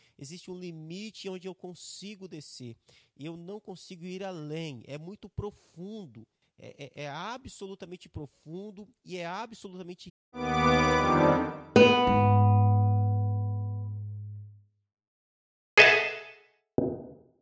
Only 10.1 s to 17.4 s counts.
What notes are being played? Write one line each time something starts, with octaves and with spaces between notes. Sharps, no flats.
D#2 B3 D6
F2 D3 D#3 G3
B3
G#2
G#4 A4 D#5 E5 F#5 A5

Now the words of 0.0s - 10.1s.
existe um limite onde eu consigo descer. Eu não consigo ir além. É muito profundo. É, é, é, absolutamente profundo e é absolutamente